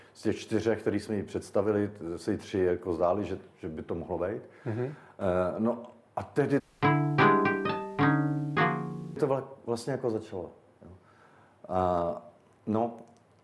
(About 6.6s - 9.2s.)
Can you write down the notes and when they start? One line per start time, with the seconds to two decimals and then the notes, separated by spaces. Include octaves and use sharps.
6.82 D3 E4
7.18 G3 G#3 B3 D4 E4 G4
7.45 G4
7.65 D#5 A5
7.99 D3 C#4 D#4
8.57 F3 A#3 F#4 G#4